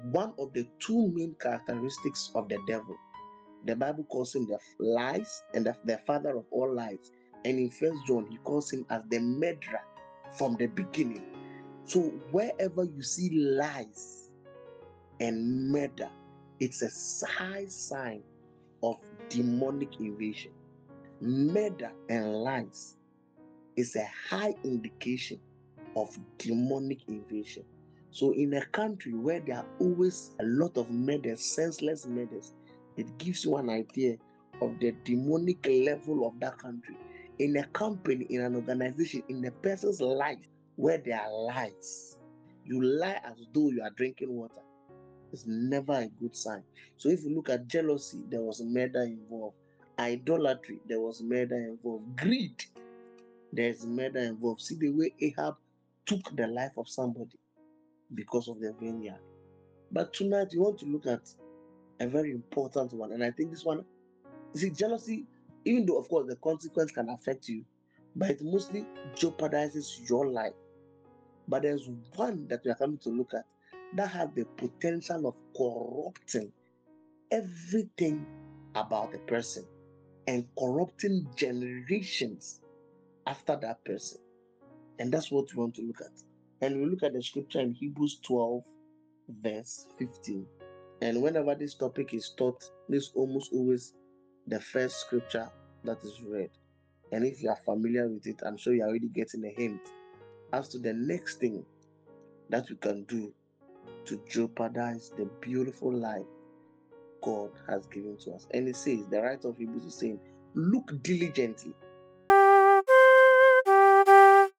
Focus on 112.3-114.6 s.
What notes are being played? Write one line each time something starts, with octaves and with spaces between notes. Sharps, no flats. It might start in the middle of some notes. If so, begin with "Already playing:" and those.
Already playing: G4
C5
G4
G4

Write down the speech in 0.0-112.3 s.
one of the two main characteristics of the devil. The Bible calls him the lies and the, the father of all lies. And in First John, he calls him as the murderer from the beginning. So wherever you see lies and murder, it's a high sign of demonic invasion. Murder and lies is a high indication of demonic invasion. So, in a country where there are always a lot of murders, senseless murders, it gives you an idea of the demonic level of that country. In a company, in an organization, in a person's life where there are lies, you lie as though you are drinking water. It's never a good sign. So, if you look at jealousy, there was murder involved. Idolatry, there was murder involved. Greed, there's murder involved. See the way Ahab took the life of somebody because of the vineyard. But tonight, you want to look at a very important one. And I think this one, you see, jealousy, even though, of course, the consequence can affect you, but it mostly jeopardizes your life. But there's one that we are coming to look at that has the potential of corrupting everything about the person and corrupting generations after that person. And that's what we want to look at. And we look at the scripture in Hebrews 12, verse 15. And whenever this topic is taught, this almost always the first scripture that is read. And if you are familiar with it, I'm sure you're already getting a hint as to the next thing that we can do to jeopardize the beautiful life God has given to us. And it says, the writer of Hebrews is saying, look diligently.